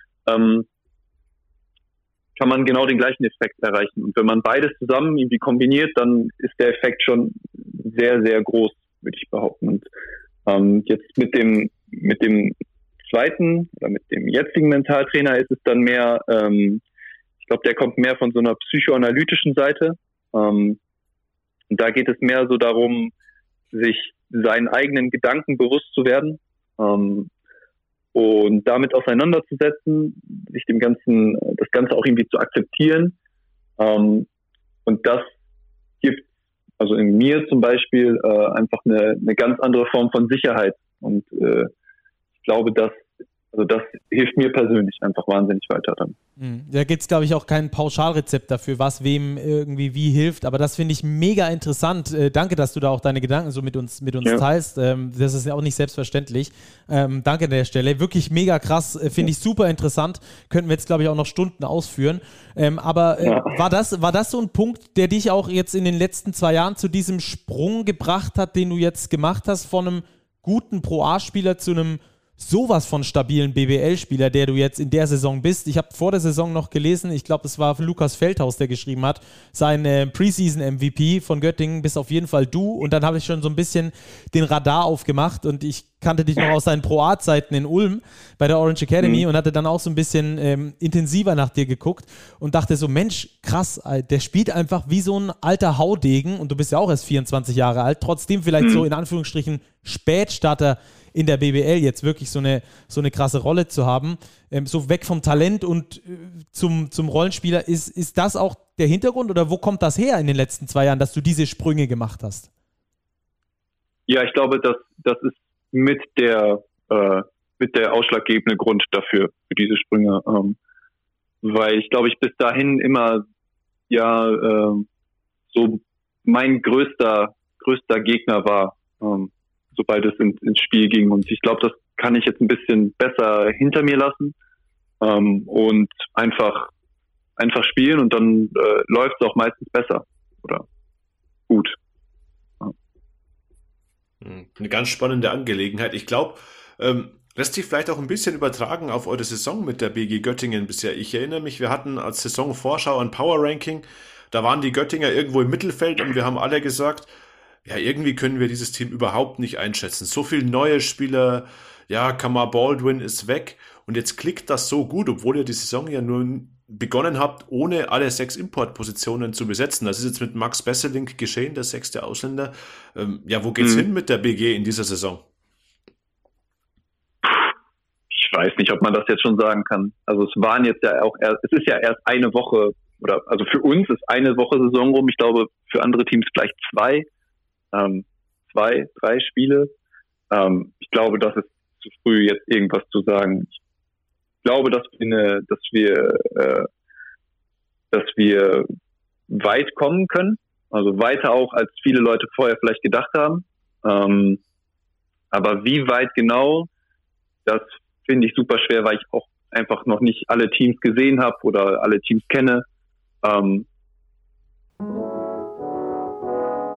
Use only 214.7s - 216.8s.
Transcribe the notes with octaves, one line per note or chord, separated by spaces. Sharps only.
G#3
B3
A2 F#3 A3 C#4 E4
A3
G#4
D3 F#3 B3 G#4
F#4
G#4
G#4
C#3 G#3 B3 F#4
D4
E4
D4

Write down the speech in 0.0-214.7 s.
ähm, kann man genau den gleichen Effekt erreichen. Und wenn man beides zusammen irgendwie kombiniert, dann ist der Effekt schon sehr, sehr groß, würde ich behaupten. Und ähm, jetzt mit dem, mit dem zweiten oder mit dem jetzigen Mentaltrainer ist es dann mehr, ähm, ich glaube, der kommt mehr von so einer psychoanalytischen Seite. Ähm, und da geht es mehr so darum, sich seinen eigenen Gedanken bewusst zu werden ähm, und damit auseinanderzusetzen, sich dem Ganzen, das Ganze auch irgendwie zu akzeptieren. Ähm, und das gibt also in mir zum Beispiel äh, einfach eine, eine ganz andere Form von Sicherheit. Und äh, ich glaube, dass also das hilft mir persönlich einfach wahnsinnig weiter dann. Hm. Da gibt es, glaube ich, auch kein Pauschalrezept dafür, was wem irgendwie wie hilft. Aber das finde ich mega interessant. Äh, danke, dass du da auch deine Gedanken so mit uns, mit uns ja. teilst. Ähm, das ist ja auch nicht selbstverständlich. Ähm, danke an der Stelle. Wirklich mega krass. Äh, finde ich super interessant. Könnten wir jetzt, glaube ich, auch noch Stunden ausführen. Ähm, aber äh, ja. war, das, war das so ein Punkt, der dich auch jetzt in den letzten zwei Jahren zu diesem Sprung gebracht hat, den du jetzt gemacht hast, von einem guten Pro-A-Spieler zu einem sowas von stabilen BBL-Spieler, der du jetzt in der Saison bist. Ich habe vor der Saison noch gelesen, ich glaube, es war Lukas Feldhaus, der geschrieben hat, sein äh, Preseason-MVP von Göttingen bist auf jeden Fall du. Und dann habe ich schon so ein bisschen den Radar aufgemacht und ich kannte dich noch aus seinen Pro-Art-Zeiten in Ulm bei der Orange Academy mhm. und hatte dann auch so ein bisschen ähm, intensiver nach dir geguckt und dachte so, Mensch, krass, der spielt einfach wie so ein alter Haudegen und du bist ja auch erst 24 Jahre alt, trotzdem vielleicht mhm. so in Anführungsstrichen Spätstarter in der BBL jetzt wirklich so eine, so eine krasse Rolle zu haben. Ähm, so weg vom Talent und äh, zum, zum Rollenspieler. Ist, ist das auch der Hintergrund oder wo kommt das her in den letzten zwei Jahren, dass du diese Sprünge gemacht hast? Ja, ich glaube, das, das ist mit der, äh, mit der ausschlaggebende Grund dafür, für diese Sprünge. Ähm, weil ich glaube, ich bis dahin immer ja äh, so mein größter, größter Gegner war. Ähm, sobald es ins, ins Spiel ging. Und ich glaube, das kann ich jetzt ein bisschen besser hinter mir lassen ähm, und einfach einfach spielen und dann äh, läuft es auch meistens besser oder gut. Hm, eine ganz spannende Angelegenheit. Ich glaube, ähm, lässt sich vielleicht auch ein bisschen übertragen auf eure Saison mit der BG Göttingen bisher. Ich erinnere mich, wir hatten als Saisonvorschau ein Power Ranking. Da waren die Göttinger irgendwo im Mittelfeld und wir haben alle gesagt, ja, irgendwie können wir dieses Team überhaupt nicht einschätzen. So viele neue Spieler, ja, Kamar Baldwin ist weg und jetzt klickt das so gut, obwohl ihr die Saison ja nur begonnen habt, ohne alle sechs Importpositionen zu besetzen. Das ist jetzt mit Max Besselink geschehen, der sechste Ausländer. Ähm, ja, wo geht's mhm. hin mit der BG in dieser Saison? weiß nicht, ob man das jetzt schon sagen kann. Also es waren jetzt ja auch erst, es ist ja erst eine Woche oder also für uns ist eine Woche Saison rum. Ich glaube für andere Teams vielleicht zwei, ähm, zwei, drei Spiele. Ähm, ich glaube, das ist zu früh jetzt irgendwas zu sagen. Ich glaube, dass wir, eine, dass wir, äh, dass wir weit kommen können. Also weiter auch, als viele Leute vorher vielleicht gedacht haben. Ähm, aber wie weit genau, das finde ich super schwer, weil ich auch einfach noch nicht alle Teams gesehen habe oder alle Teams kenne. Ähm,